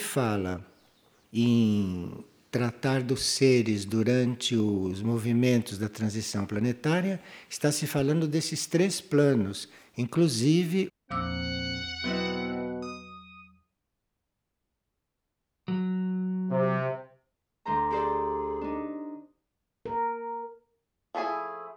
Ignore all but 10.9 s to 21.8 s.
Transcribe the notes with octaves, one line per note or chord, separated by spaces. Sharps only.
A#1 E2 C4 F#5 D6 E6
B2 F#3 B3 C4 E4
D#6
F#3
C3
D2 C5 A#5
G4 G#4 C5 D5
D4 D#4
A#4
F3 A3 E4 G#4